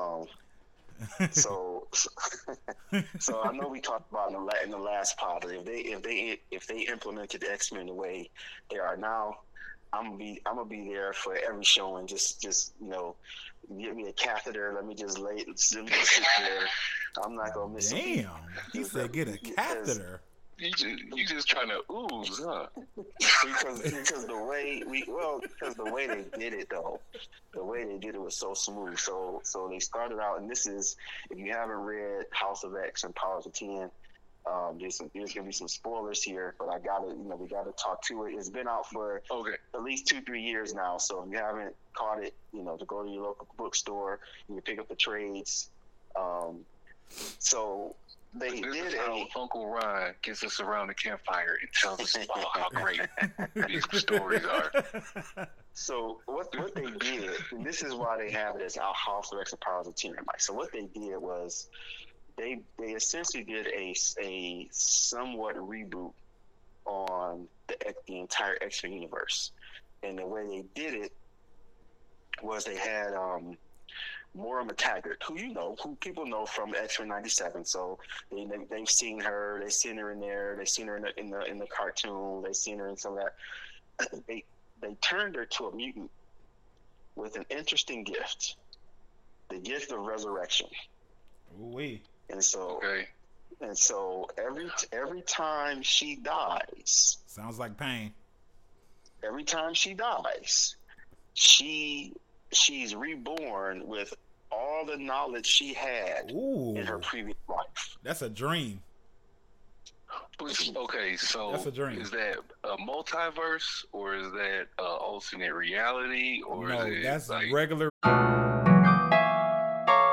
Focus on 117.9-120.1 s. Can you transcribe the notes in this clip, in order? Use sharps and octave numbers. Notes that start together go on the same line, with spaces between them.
C#2 B2 A3 D4 D#6 F6
C#3 E3 F#3 A#3
D6 D#6 G6 C7
E5 F5 G#5 C#6
A4 C#5 F5 A#5 C#6 D6